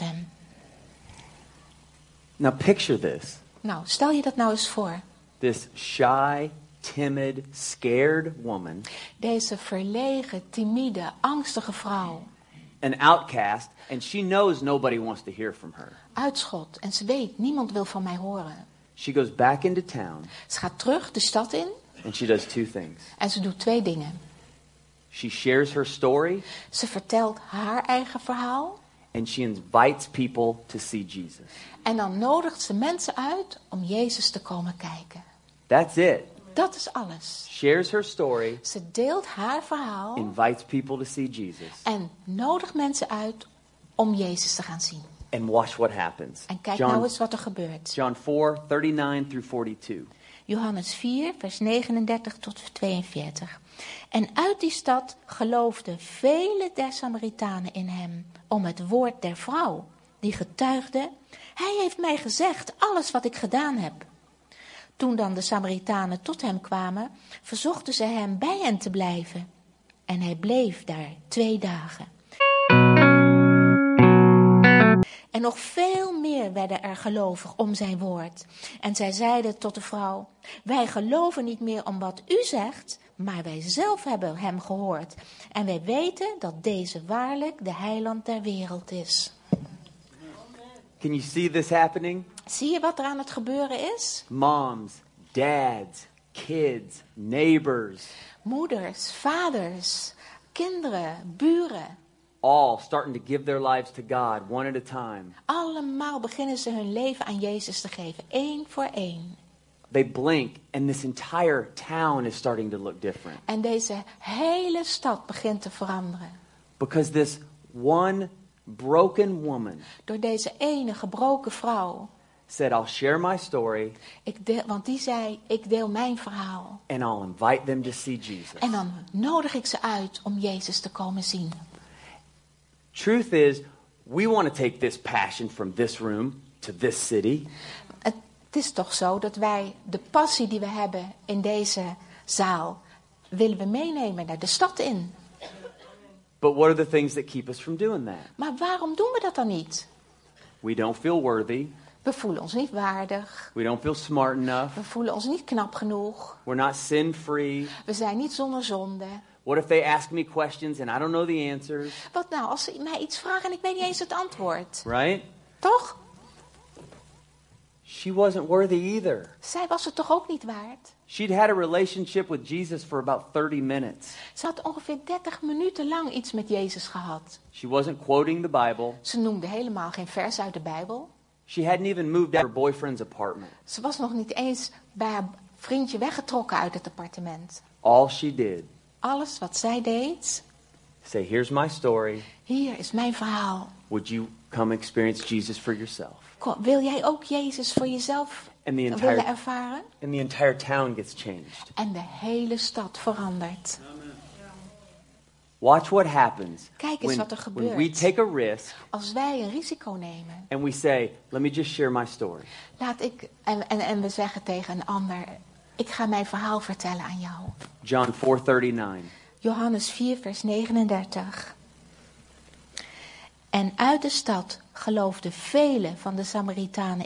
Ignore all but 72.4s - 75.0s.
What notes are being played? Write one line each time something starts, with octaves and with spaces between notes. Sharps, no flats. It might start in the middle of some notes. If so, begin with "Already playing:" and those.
Already playing: C#5
B2 F#3 B4
D#4
C#4
B2 F#3
B3
A3